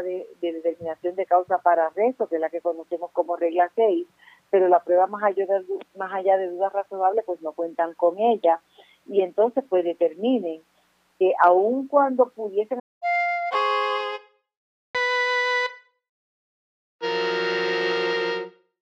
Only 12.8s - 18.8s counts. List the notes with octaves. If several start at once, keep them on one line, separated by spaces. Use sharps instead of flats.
F5
G#4 C5 C#6
B4
F3 F#3 A#4